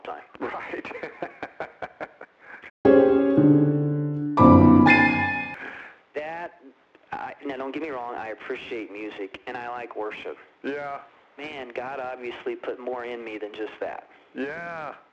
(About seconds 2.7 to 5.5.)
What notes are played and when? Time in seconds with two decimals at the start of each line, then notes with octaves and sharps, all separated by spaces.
2.85 C#4 G4 G#4 C5 C#5
3.37 D3
4.37 G1 F#2 D#3 C5 B5 D6
4.86 G#5 A6 C7 D#7